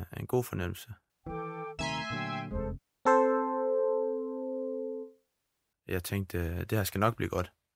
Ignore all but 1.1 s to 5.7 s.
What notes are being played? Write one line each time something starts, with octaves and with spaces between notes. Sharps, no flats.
D#3 E3 F4 A4 G5 D6
D#1 C3 D#3 A3 E5 G#5 A#5 C6
A#2 D3 F#3 G5 E6
F1 E2 G#3 A4 C5
C4 A4 C5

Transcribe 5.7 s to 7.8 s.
Jeg tænkte, øh, det her skal nok blive godt.